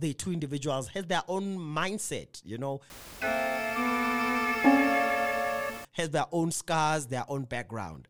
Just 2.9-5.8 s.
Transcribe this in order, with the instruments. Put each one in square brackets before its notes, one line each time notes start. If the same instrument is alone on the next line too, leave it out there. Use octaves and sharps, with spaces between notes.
[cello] A#3 A4 [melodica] C4 [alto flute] E5 [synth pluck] F#6 B6 D#7
[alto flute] B3 [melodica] D6
[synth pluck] C4 C#4 [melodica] C#5 D5 [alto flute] F5